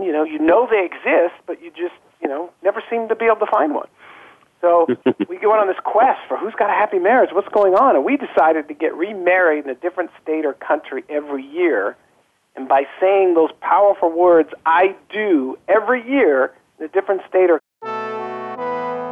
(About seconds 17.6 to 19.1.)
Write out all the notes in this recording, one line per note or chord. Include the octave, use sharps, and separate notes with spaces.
B2 A3 A4
F#4
A2 E3 B3 B4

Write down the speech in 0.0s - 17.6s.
You know, you know they exist, but you just, you know, never seem to be able to find one. So we went on this quest for who's got a happy marriage, what's going on, and we decided to get remarried in a different state or country every year. And by saying those powerful words, I do, every year in a different state or